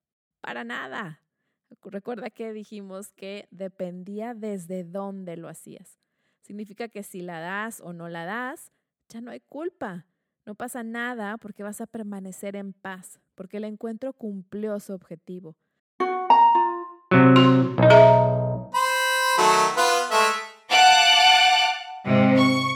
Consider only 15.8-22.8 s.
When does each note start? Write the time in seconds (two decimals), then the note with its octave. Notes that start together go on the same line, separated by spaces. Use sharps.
16.00 F#4
16.30 A#5
16.55 F4
17.11 C3 F#3
17.36 F#4 C6
17.78 B1 D#4
17.90 G#4 E5 A#5
18.74 C5 B5
19.38 D#3 F#3 A3
19.77 B3 F4 B4
20.11 G#3 A3 E5
20.71 F5 F#5 A5 D6 F#6
22.05 G#2 C3
22.36 C#6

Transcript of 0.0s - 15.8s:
Para nada. Recuerda que dijimos que dependía desde dónde lo hacías. Significa que si la das o no la das, ya no hay culpa. No pasa nada porque vas a permanecer en paz, porque el encuentro cumplió su objetivo,